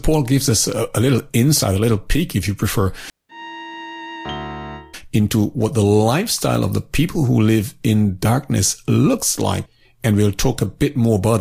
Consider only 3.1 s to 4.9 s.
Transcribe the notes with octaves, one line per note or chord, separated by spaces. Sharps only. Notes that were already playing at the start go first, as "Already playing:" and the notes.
E4 A#5
D2 G7